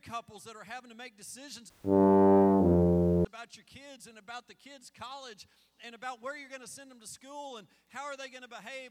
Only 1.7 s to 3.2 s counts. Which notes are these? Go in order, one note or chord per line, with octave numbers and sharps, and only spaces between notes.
G2
F2